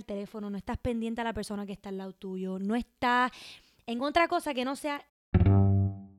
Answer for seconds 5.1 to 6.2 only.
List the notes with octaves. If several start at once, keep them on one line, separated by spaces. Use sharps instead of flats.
F#2
F2
G2